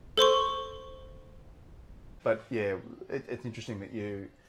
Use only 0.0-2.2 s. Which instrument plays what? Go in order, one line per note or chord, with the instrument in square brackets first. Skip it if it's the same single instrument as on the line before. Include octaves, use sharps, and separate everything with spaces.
[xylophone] A4 C5 C6 C#6